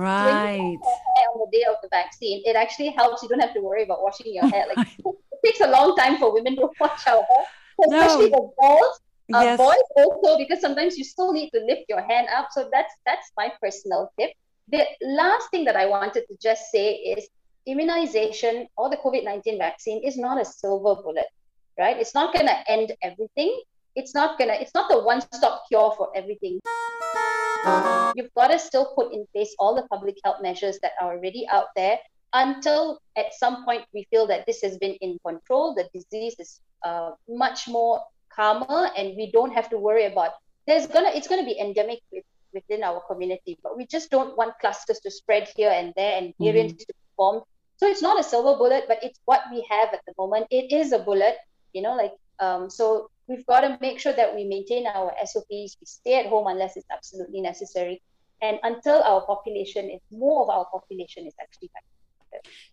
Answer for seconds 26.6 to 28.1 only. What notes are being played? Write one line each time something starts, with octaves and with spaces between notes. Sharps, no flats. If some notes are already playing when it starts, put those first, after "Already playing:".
A#4
E5
A4 A#4
F#3 G3 D#4
A#3 C#5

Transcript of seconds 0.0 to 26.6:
So you Right. wash your hair on the day of the vaccine, it actually helps. You don't have to worry about washing your hair. Like it takes a long time for women to wash our hair, especially the balls. Uh, Yes. Boys also because sometimes you still need to lift your hand up. So that's that's my personal tip. The last thing that I wanted to just say is immunization or the COVID 19 vaccine is not a silver bullet, right? It's not going to end everything, it's not gonna it's not the one stop cure for everything.